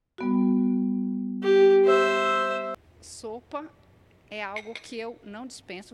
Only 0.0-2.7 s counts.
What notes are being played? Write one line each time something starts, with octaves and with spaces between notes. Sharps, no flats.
G3 B3 F#4
G4
C5 E5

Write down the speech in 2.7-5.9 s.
sopa é algo que eu não dispenso.